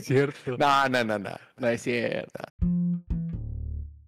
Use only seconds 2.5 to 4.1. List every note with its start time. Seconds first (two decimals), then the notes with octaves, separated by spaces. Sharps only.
2.62 F3
3.10 E3
3.33 D1